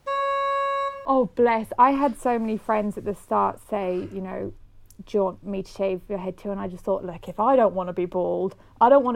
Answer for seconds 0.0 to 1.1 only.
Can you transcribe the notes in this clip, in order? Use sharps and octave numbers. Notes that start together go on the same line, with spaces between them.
C#5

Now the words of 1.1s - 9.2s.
Oh, bless. I had so many friends at the start say, you know, do you want me to shave your head too? And I just thought, look, if I don't want to be bald, I don't want